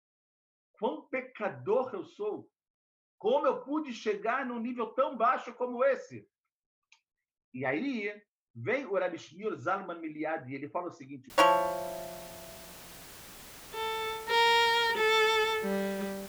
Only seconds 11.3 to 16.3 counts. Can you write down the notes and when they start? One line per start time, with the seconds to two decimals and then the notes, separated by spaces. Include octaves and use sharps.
11.38 F3 E4 C#5
13.74 A4
14.30 A#4
14.97 A4
15.63 G3